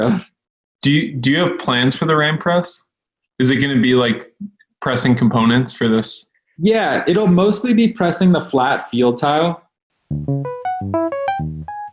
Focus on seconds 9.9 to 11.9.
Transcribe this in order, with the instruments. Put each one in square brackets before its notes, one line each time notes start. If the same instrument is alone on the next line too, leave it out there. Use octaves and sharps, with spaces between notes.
[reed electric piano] D2
C#3
B4
F#5
G2
E4
C#5
G5
D#2
G#5